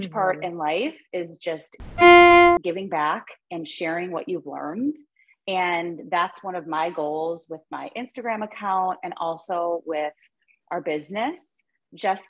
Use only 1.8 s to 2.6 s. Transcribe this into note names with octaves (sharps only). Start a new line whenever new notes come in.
F4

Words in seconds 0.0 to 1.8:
mm-hmm. part in life is just